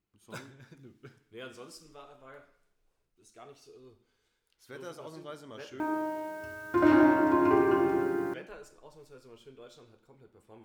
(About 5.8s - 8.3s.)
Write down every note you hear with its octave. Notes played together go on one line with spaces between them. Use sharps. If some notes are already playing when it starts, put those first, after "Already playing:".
Already playing: D#4
F4
D#4
C#4
D#4
F4
F4
G4
F4